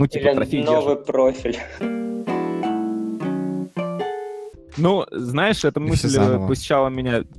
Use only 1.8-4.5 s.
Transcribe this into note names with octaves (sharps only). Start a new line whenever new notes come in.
G3 A#3
F3 G#3 B3 D4 E4 F#4
C2 A2 A3 D#4 E4 F#5
D#3 F#3 C#4
F3 D5
G#4 A4 F#5